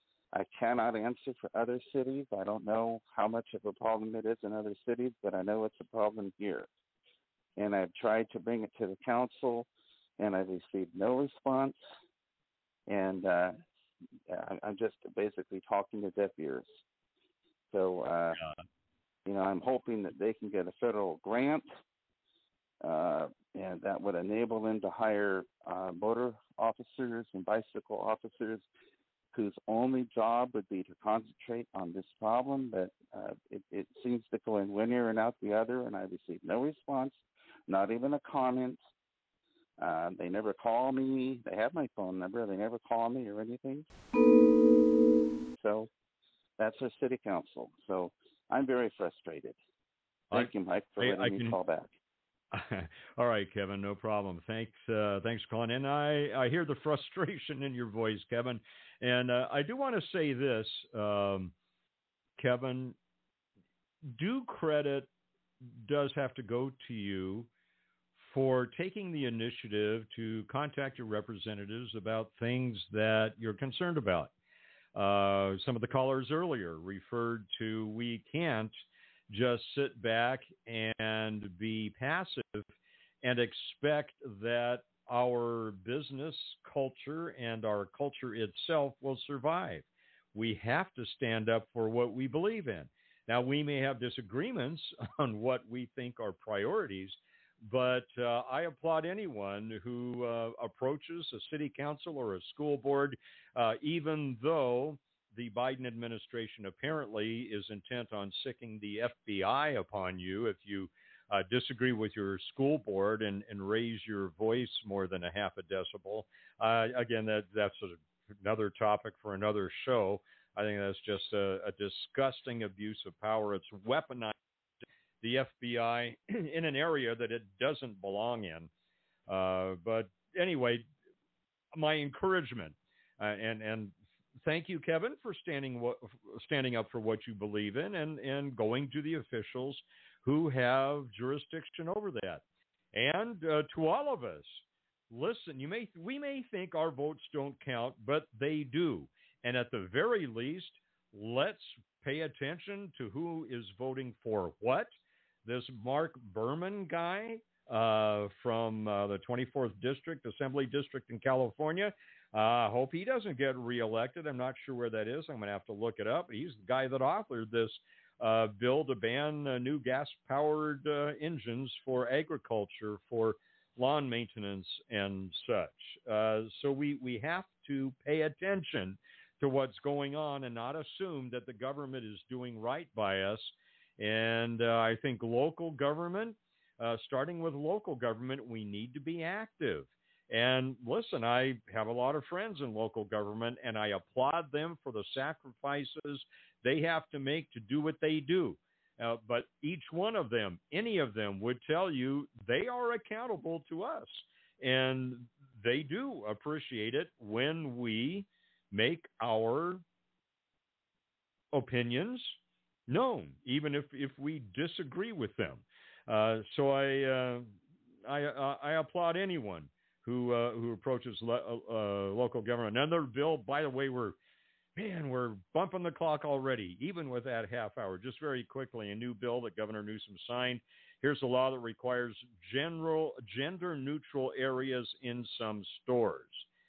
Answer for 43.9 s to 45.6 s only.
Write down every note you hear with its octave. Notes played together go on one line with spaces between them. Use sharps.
A#3 B3 D4 D#4 A4 B4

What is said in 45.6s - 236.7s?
So that's our city council. So I'm very frustrated. Thank I- you, Mike, for I- letting I me can- call back. All right, Kevin, no problem. Thanks, uh, thanks for calling in. I, I hear the frustration in your voice, Kevin, and uh, I do want to say this, um, Kevin. Due credit does have to go to you for taking the initiative to contact your representatives about things that you're concerned about. Uh, some of the callers earlier referred to we can't just sit back and be passive and expect that our business culture and our culture itself will survive. We have to stand up for what we believe in. Now, we may have disagreements on what we think are priorities, but uh, I applaud anyone who uh, approaches a city council or a school board, uh, even though the Biden administration apparently is intent on sicking the FBI upon you if you uh, disagree with your school board and, and raise your voice more than a half a decibel. Uh, again, that that's a, another topic for another show. I think that's just a, a disgusting abuse of power. It's weaponized the FBI in an area that it doesn't belong in. Uh, but anyway, my encouragement uh, and and thank you, Kevin, for standing standing up for what you believe in and and going to the officials who have jurisdiction over that. And uh, to all of us, listen. You may we may think our votes don't count, but they do. And at the very least, let's pay attention to who is voting for what. This Marc Berman guy uh, from uh, the 24th District, Assembly District in California. I uh, hope he doesn't get reelected. I'm not sure where that is. I'm going to have to look it up. He's the guy that authored this uh, bill to ban uh, new gas powered uh, engines for agriculture, for lawn maintenance, and such. Uh, so we, we have to pay attention to what's going on and not assume that the government is doing right by us. And uh, I think local government, starting with local government, we need to be active. And listen, I have a lot of friends in local government, and I applaud them for the sacrifices they have to make to do what they do. Uh, but each one of them, any of them, would tell you they are accountable to us. And they do appreciate it when we make our opinions known, even if, if we disagree with them. Uh, so I, uh, I, uh, I applaud anyone who uh, who approaches lo- uh, local government. Another bill, by the way, we're man, we're bumping the clock already, even with that half hour. Just very quickly, a new bill that Governor Newsom signed. Here's a law that requires general gender neutral areas in some stores.